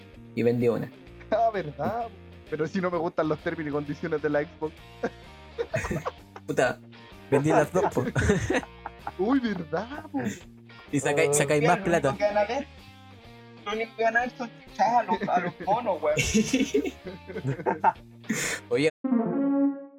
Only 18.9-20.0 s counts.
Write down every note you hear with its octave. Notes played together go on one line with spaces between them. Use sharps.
C4
A#3
A3
F3
C#4